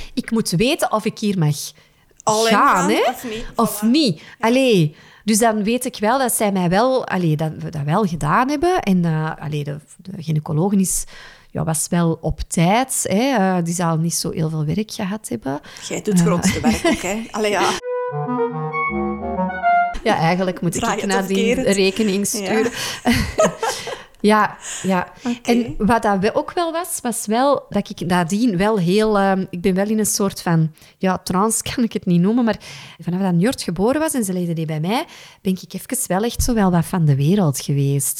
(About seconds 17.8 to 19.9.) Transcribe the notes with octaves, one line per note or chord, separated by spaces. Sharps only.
B4
D3
B3
A#4
D#3
C#6
C#2
D#2
F#3
F#5
F5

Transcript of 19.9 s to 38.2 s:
Ja, eigenlijk moet Draai ik naar die rekening sturen. Ja, ja. En wat dat ook wel was, was wel dat ik nadien wel heel... ehm, ik ben wel in een soort van... Ja, trance kan ik het niet noemen, maar vanaf dat Njord geboren was en ze legde die bij mij, ben ik even wel echt zo wel wat van de wereld geweest.